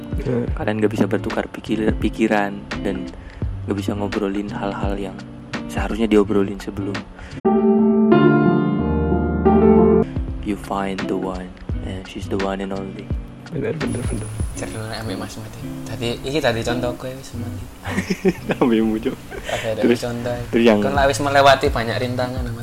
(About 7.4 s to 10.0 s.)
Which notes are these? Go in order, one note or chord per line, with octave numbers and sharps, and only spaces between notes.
A3 G4
A3
D3 F4
F3
D#2
F3
A3 G4
A4
F3 F4